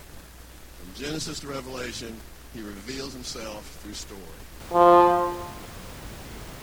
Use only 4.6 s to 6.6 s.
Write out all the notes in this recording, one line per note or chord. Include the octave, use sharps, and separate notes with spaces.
F3